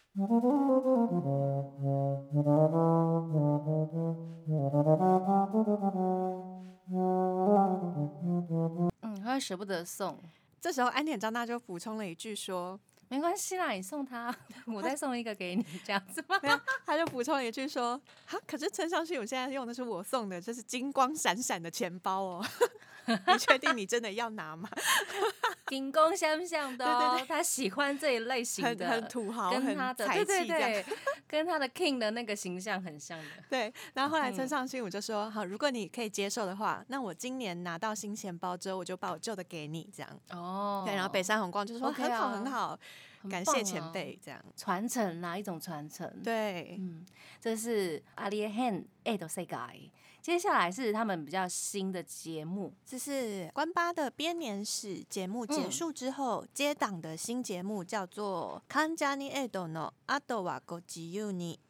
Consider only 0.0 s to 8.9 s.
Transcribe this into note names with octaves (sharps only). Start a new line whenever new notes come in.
G3
A#3
B3
D4
C#4
C4
C4
A#3
F3
C#3
C#3
D3
D3
D#3
E3
D#3
D3
D#3
E3
D#3
C#3
D3
D#3
F#3
G3
A3
G#3
G3
F#3
F#3
G#3
G3
F#3
F3
D3
F3
E3
F3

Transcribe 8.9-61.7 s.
嗯，他会舍不得送，这时候安田张大就补充了一句说没关系啦，你送他，我再送一个给你，这样子吗？他就补充了一句说：“哈，可是村上信我现在用的是我送的，这是金光闪闪的钱包哦，你确定你真的要拿吗？金光相向的对哦，对对他喜欢这一类型的，很土豪，跟他的才对对气这样。”对，跟他的 king 的那个形象很像的。对，然后后来嗯村上信我就说：“好，如果你可以接受的话，那我今年拿到新钱包之后，我就把我旧的给你，这样。哦对，然后北山红光就说很好啊很好，很棒感谢前啊辈，这样。传承啦，一种传承。，对，嗯，这是阿里 hand a d 世界。接下来是他们比较新的节目，这是关八的编年史节目结嗯束之后、接档的新节目，叫做《康佳尼エドのあとはご自由に》。